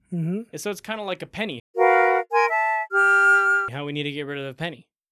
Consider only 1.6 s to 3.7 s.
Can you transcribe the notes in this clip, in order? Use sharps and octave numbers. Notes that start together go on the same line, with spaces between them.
F#4 A#4 B4 F5
A#4 G#5 C6
E5 A5
G4 F6